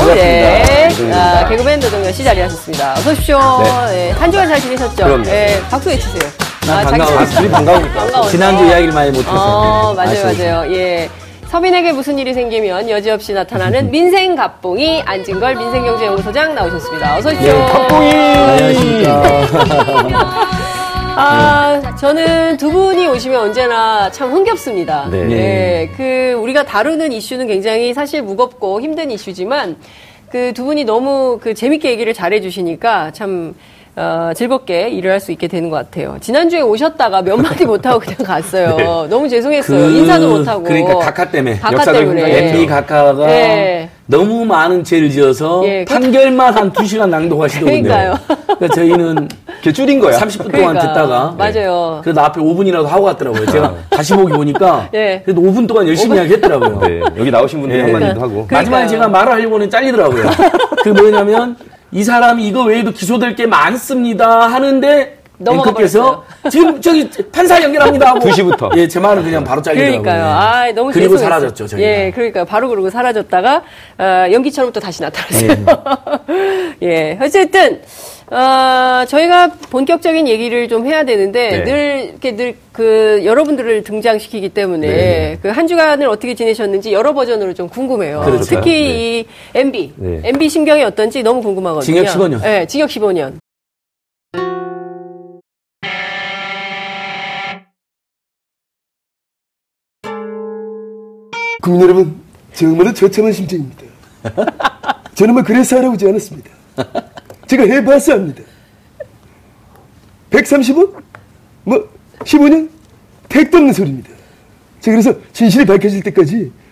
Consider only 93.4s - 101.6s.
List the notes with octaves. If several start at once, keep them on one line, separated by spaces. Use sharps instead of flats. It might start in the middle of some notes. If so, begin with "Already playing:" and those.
F3 F#4
F#3 G3
G#3 A4 D5
A#4